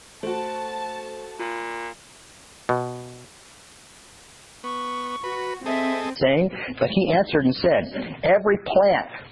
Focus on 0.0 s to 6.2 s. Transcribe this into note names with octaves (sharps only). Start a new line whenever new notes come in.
A3 F#4 C5 A5
A#2 F4
B2
B3 C#6
F#4 B4
C4 G#4 A4 D#5 E5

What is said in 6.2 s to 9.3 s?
saying? But he answered and said, Every plant